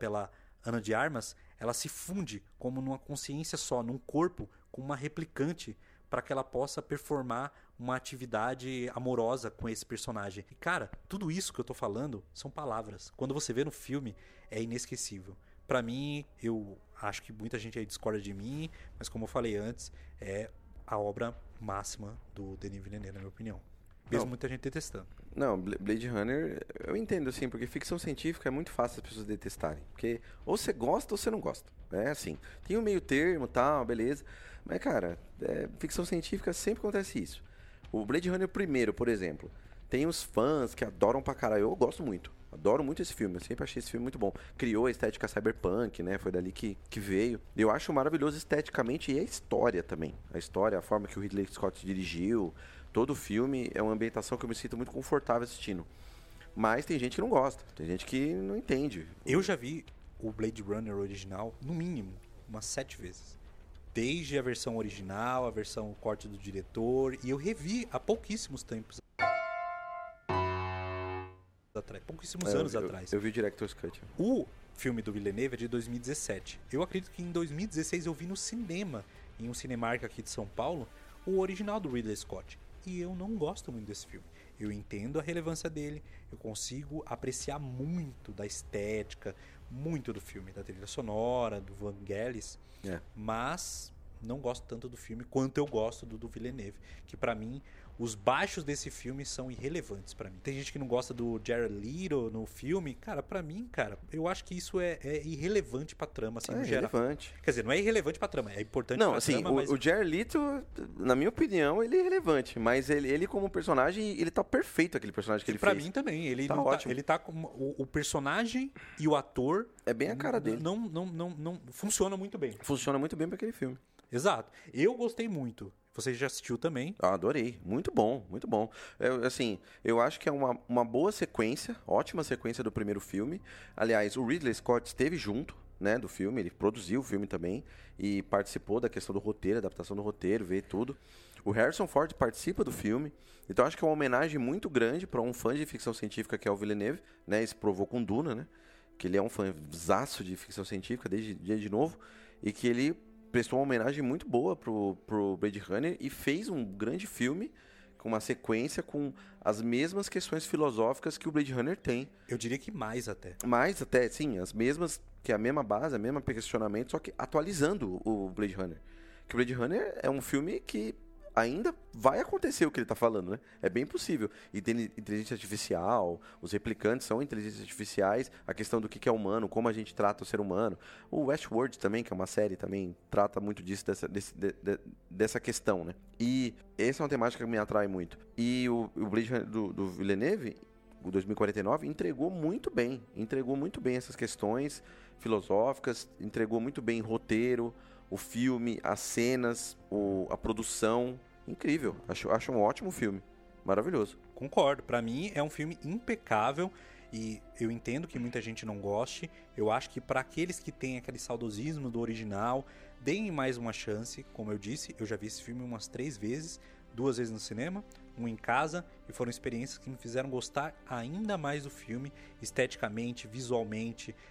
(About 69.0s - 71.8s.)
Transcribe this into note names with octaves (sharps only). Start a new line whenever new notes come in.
E5 F5 C6 F6 A6 C#7
F#2 B5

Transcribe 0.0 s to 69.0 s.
pela Ana de Armas, ela se funde como numa consciência só, num corpo com uma replicante para que ela possa performar uma atividade amorosa com esse personagem. E cara, tudo isso que eu tô falando são palavras. Quando você vê no filme, é inesquecível. Para mim, eu acho que muita gente aí discorda de mim, mas como eu falei antes, é a obra máxima do Denis Villeneuve, na minha opinião. Mesmo não, muita gente detestando. Não, Blade Runner, eu entendo assim, porque ficção científica é muito fácil as pessoas detestarem. Porque ou você gosta ou você não gosta. É assim. Tem um meio termo tal, beleza. Mas, cara, é, ficção científica sempre acontece isso. O Blade Runner primeiro, por exemplo, tem os fãs que adoram pra caralho. Eu gosto muito. Adoro muito esse filme, eu sempre achei esse filme muito bom. Criou a estética cyberpunk, né? Foi dali que, que veio. Eu acho maravilhoso esteticamente e a história também. A história, a forma que o Ridley Scott dirigiu, todo o filme é uma ambientação que eu me sinto muito confortável assistindo. Mas tem gente que não gosta, tem gente que não entende. Eu já vi o Blade Runner original, no mínimo, umas sete vezes. Desde a versão original, a versão corte do diretor, e eu revi há pouquíssimos tempos